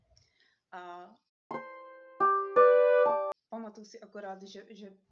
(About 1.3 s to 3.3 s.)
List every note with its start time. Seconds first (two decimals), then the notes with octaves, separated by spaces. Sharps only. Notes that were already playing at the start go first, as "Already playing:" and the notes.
1.51 C5 C6
2.20 G4
2.56 B4 D5
3.06 A5 D6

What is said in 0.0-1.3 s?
A